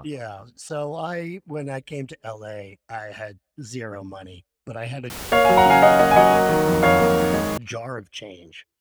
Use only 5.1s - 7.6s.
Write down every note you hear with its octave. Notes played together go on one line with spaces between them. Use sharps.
A#3 C#5 F5
F#3 F5 G#5
F#5 A#5
C#3 F5 G#5
C#4 D#5 F#5
A#3 D#5 F#5
G#5
F#3 D#5 F#5
A#3
D#3
F2
F2 C#5 F5
A#3
D#3
G#3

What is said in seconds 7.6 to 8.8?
jar of change.